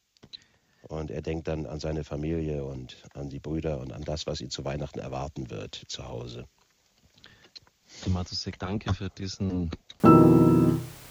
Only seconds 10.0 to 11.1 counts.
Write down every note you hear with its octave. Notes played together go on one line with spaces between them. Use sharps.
F2 B2 D#3 D#4 E4 E6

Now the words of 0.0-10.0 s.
Und er denkt dann an seine Familie und an die Brüder und an das, was ihn zu Weihnachten erwarten wird zu Hause. Matusek, danke für diesen